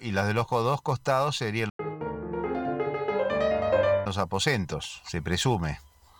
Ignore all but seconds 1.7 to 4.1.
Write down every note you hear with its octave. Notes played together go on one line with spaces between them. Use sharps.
D#3 G#4
D2 A#4
F3
A#4
C4 G#4
F4
D3 F4
G#4
D3
G#4
G3 G#4
C5
D2 D5
D#5
G2 F5
D#5
G2 C5
D5